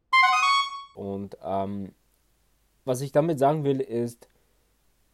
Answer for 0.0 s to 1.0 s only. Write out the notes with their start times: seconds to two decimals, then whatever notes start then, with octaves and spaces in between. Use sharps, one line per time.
0.13 C6
0.23 F#5
0.33 D#6
0.42 C#6